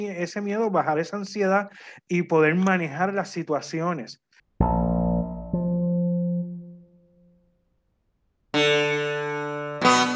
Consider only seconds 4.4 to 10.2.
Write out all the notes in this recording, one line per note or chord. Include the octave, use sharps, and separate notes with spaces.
A#1
F3
D3
B2 B3